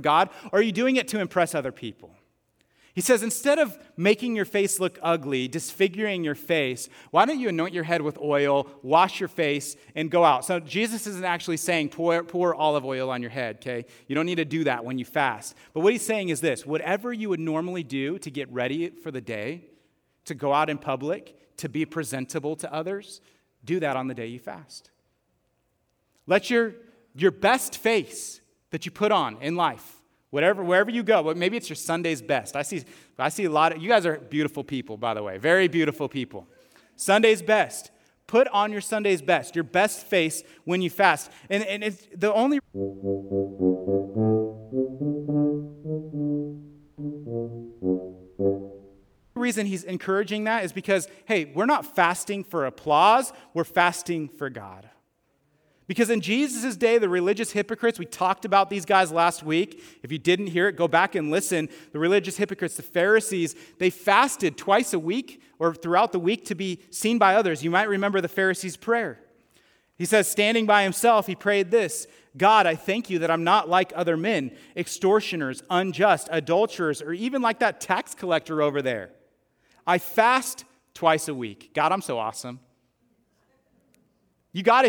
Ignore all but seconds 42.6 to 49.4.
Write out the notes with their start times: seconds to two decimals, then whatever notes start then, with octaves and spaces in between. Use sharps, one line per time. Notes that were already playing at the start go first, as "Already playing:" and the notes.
42.75 G2
43.03 G2
43.31 G2
43.59 F#2
43.87 G2
44.16 A2
44.72 C3
45.01 D3
45.28 D3
45.85 D#3
46.13 D3
46.98 D3
47.26 A#2
47.82 F#2
48.39 G2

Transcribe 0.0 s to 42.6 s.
God, or are you doing it to impress other people? He says, instead of making your face look ugly, disfiguring your face, why don't you anoint your head with oil, wash your face, and go out? So Jesus isn't actually saying pour, pour olive oil on your head, okay? You don't need to do that when you fast. But what he's saying is this whatever you would normally do to get ready for the day, to go out in public, to be presentable to others, do that on the day you fast. Let your, your best face that you put on in life Whatever, wherever you go, maybe it's your Sunday's best. I see, I see a lot of, you guys are beautiful people, by the way, very beautiful people. Sunday's best. Put on your Sunday's best, your best face when you fast. And, and the only